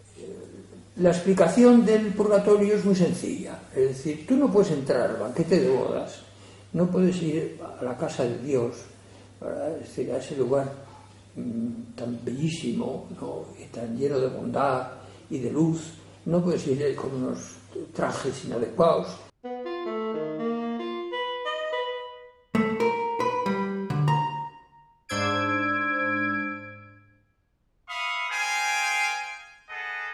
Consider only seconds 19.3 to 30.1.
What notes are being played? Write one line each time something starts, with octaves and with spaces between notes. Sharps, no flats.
B3
F4
A3
D#3
A#3
F4
B4
D#5
B4
A3
A#4
B4
G3
D3
A#5
G#2 D4 C5 E6 G#6 D7
E5 F5 B5 C#6 D#6
G#4 A#4 C5 F5 G5 G#5
B3 G#4 A4 D#5 F#5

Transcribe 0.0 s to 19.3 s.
la explicación del purgatorio es muy sencilla. Es decir, tú no puedes entrar al banquete de bodas, no puedes ir a la casa de Dios, es decir, a ese lugar mm, tan bellísimo y tan lleno de bondad y de luz, no puedes ir con unos trajes inadecuados,